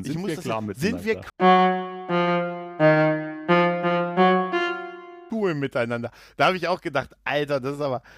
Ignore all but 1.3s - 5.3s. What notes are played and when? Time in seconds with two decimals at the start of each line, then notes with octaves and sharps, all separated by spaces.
1.41 F#3
2.10 F3
2.80 D#3
3.49 F3
3.83 F3
4.17 F#3
4.53 F4